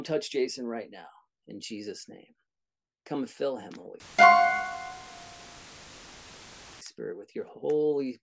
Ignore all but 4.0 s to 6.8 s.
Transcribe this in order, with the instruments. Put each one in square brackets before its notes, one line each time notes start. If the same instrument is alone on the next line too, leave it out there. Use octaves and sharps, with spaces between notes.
[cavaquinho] F5 F#5 C6 C#6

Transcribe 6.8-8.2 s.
Spirit, with your holy,